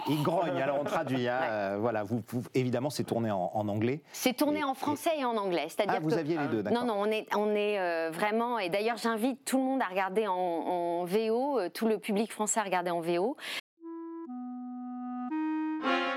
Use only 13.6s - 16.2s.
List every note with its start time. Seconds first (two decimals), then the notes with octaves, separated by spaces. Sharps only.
13.80 E4
14.28 B3
15.30 D#4
15.82 C4 C#4 F4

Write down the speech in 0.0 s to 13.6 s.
Ils grognent, alors on traduit. hein, euh, voilà, vous, vous- évidemment, c'est tourné en, en anglais. C'est tourné Et- en français et, en anglais. C'est-à-dire Ah, vous que- aviez les deux, d'accord. Non, non, on est, on est euh, vraiment. Et d'ailleurs, j'invite tout le monde à regarder en, en VO, euh, tout le public français à regarder en VO,